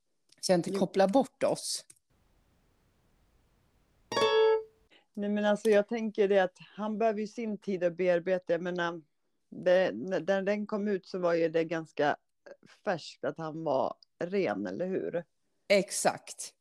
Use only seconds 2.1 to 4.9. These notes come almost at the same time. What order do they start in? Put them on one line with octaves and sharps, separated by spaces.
A#5 C#5 A4